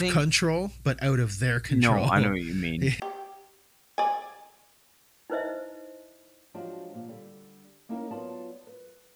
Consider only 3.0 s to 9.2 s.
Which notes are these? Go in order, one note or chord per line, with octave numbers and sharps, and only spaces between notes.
G4
D5 G#5
D#4 E4 B4 C5 D#5 E5
F3 F#3 G#3 D4 F#4 G4
A#2
D3 G3
A#3 C#4 D#4 E4 A#4 D#5
F#3 B3 F4 D5 A5
B4